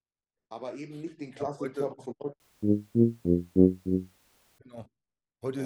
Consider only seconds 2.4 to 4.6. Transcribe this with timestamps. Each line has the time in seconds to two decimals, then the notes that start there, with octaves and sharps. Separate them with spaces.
2.64 G#2
2.96 A#2
3.26 F2
3.56 F#2
3.87 F#2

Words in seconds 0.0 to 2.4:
Aber eben nicht den Klassikkörper von heute.